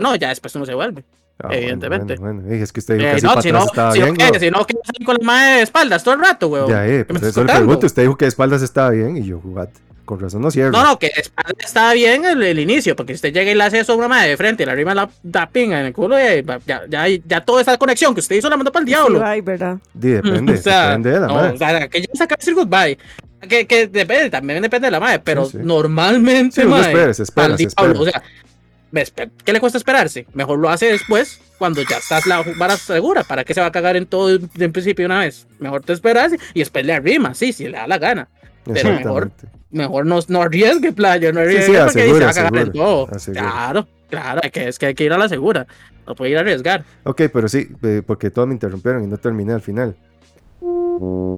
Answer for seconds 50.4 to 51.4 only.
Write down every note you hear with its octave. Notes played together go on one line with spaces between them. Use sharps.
F4
F#2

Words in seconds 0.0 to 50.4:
No, ya después uno se vuelve. Ah, evidentemente. Bueno, bueno. Es que usted dijo Eh, no, para si atrás no, estaba si bien. ¿no? Si no, que salir con la madre de espaldas todo el rato, weón. Ya, eh, ¿Qué me pues eso le pregunto. Usted dijo que de espaldas estaba bien y yo, what? Con razón no cierro. No, no, que espaldas estaba bien el, el inicio, porque si usted llega y le hace eso a una madre de frente y le arrima la, la pinga en el culo, y ya, ya, ya, toda esa conexión que usted hizo la mandó para el diablo. Sí, bye, ¿verdad? Di, depende, o sea, depende de la no, madre. o sea, que ya saca decir goodbye. Que, que depende, también depende de la madre, pero Sí, sí. normalmente, Sí, mae, espera, se espera, al se diablo, espera. O sea, ¿qué le cuesta esperarse? Mejor lo hace después cuando ya estás la vara segura. ¿Para qué se va a cagar en todo de en principio una vez? Mejor te esperas y después le arrima, sí, si le da la gana. Pero mejor, mejor no, no arriesgue, playo, no Sí, arriesgue sí, porque va a asegura, asegura, todo. Claro, claro, hay que, es que hay que ir a la segura. No puede ir a arriesgar. Ok, pero sí, eh, porque todos me interrumpieron y no terminé al final.